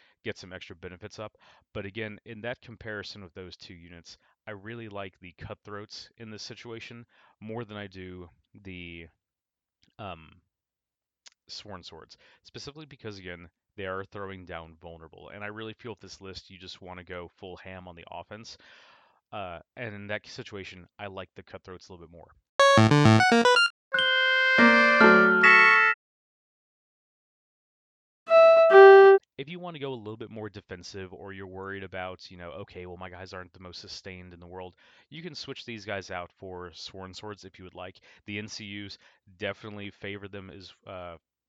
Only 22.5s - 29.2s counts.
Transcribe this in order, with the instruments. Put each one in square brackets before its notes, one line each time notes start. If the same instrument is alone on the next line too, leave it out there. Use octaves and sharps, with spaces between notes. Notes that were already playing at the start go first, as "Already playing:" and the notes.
[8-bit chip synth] C#5
A2
D3
A2
F#5
A#3
B4
F6
[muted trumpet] C5 [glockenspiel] F#6 G7
[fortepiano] A#3 [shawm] D5
[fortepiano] F#3 A3 [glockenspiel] F6
[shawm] A4 [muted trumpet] C#6 [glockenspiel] A#6 B6 E7
[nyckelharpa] E5
G4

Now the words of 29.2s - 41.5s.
If you want to go a little bit more defensive or you're worried about, you know, okay, well, my guys aren't the most sustained in the world, you can switch these guys out for Sworn Swords if you would like. The NCUs definitely favor them as uh,